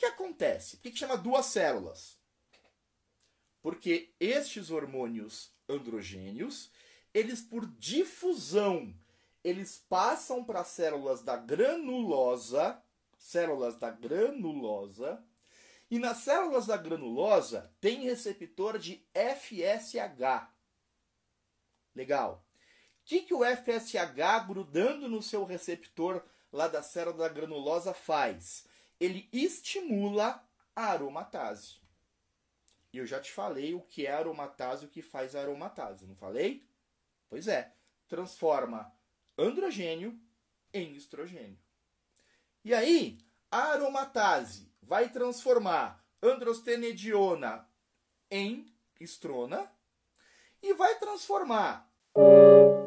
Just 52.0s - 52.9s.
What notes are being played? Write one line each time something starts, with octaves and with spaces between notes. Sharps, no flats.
C#3 G3 G#4 D5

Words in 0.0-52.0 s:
que acontece? Por que, que chama duas células? Porque estes hormônios androgênios, eles por difusão, eles passam para as células da granulosa, células da granulosa, e nas células da granulosa tem receptor de FSH. Legal. O que, que o FSH grudando no seu receptor lá da célula da granulosa faz? Ele estimula a aromatase. E eu já te falei o que é aromatase e o que faz aromatase, não falei? Pois é, transforma androgênio em estrogênio. E aí, a aromatase vai transformar androstenediona em estrona e vai transformar